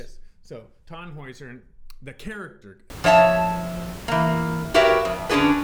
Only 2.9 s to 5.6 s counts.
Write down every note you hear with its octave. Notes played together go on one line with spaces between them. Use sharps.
F3 C#5 E5 F5 A5
E3 A#3
F#4 G4 A#4 B4 C#5 E5
F2
D3 C#4 D4 F#4 G#4 B4